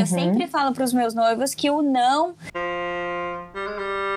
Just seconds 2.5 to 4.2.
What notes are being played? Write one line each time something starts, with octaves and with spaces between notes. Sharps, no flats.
F3
G3
G#3
G3